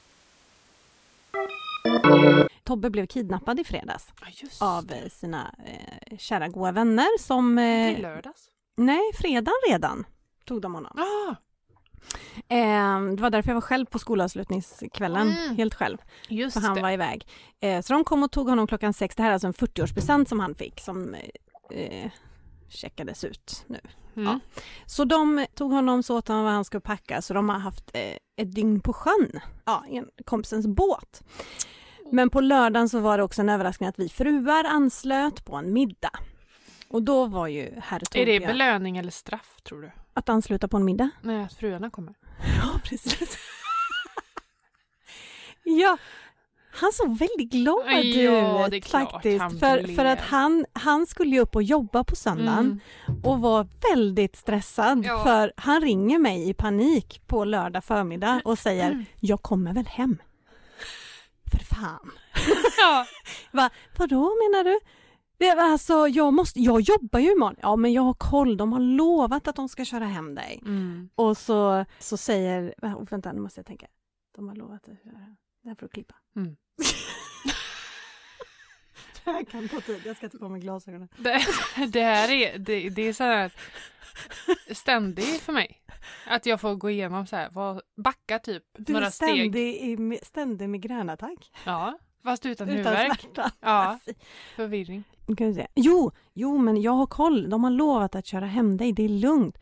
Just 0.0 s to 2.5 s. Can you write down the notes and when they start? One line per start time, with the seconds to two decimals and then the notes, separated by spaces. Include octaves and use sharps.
1.34 G4 E5
1.49 D#6
1.85 A#3 E4 D5 A6
2.04 D3 F3 D4 B4 C#6 E6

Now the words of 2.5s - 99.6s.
Tobbe blev kidnappad i fredags Ja, av sina eh, kära goda vänner som... Eh, lördags. nej, fredagen redan tog de honom. Ah, Eh, det var därför jag var själv på skolavslutningskvällen, Mm. helt själv. just För han det. var iväg. Eh, så de kom och tog honom klockan sex. Det här är alltså en 40-årspresent som han fick som eh, checkades ut nu. Mm. Så de tog honom så åt honom vad han skulle packa så de har haft eh, ett dygn på sjön. Ja, i en kompisens båt. Men på lördagen så var det också en överraskning att vi fruar anslöt på en middag. Och då var ju herr Är det Torbjörn belöning eller straff tror du? att ansluta på en middag. Nej, att fruarna kommer. Ja, precis. ja, han såg väldigt glad Ja, ut det är klart faktiskt. han För, för att han, han skulle ju upp och jobba på söndagen Mm. och var väldigt stressad Ja. för han ringer mig i panik på lördag förmiddag och säger Mm. jag kommer väl hem. För fan. Ja. Va, vadå menar du? Det var alltså, jag, måste, jag jobbar ju imorgon. Ja men jag har koll, de har lovat att de ska köra hem dig. Mm. Och så, så säger, vänta nu måste jag tänka. De har lovat att köra hem. Det här får du klippa. Mm. det här kan ta tid, jag ska ta på mig glasögonen. Det, det här är, det, det är så här ständigt för mig. Att jag får gå igenom så här, vad, backa typ Du några är steg. ständig, i, ständig migränattack. Ja, fast utan, Utan huvudvärk. smärta. Ja, förvirring. Ska vi se. Jo, jo men jag har koll. De har lovat att köra hem dig, det är lugnt.